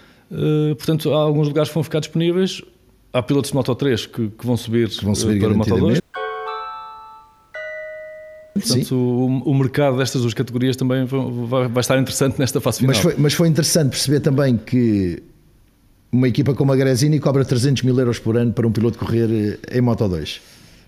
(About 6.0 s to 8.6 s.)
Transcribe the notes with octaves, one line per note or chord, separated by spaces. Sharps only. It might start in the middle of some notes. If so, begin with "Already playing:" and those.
A4 C5 F#5 C#6 F#6 G6
A5 D6 E6
D#5 F#6 B6